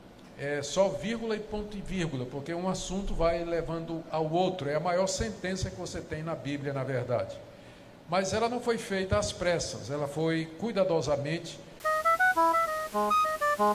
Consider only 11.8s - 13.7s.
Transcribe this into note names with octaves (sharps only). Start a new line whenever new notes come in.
D#5
E5
F#5
E4
E5
D#5
G#3
D#6
D#5
D5
G#3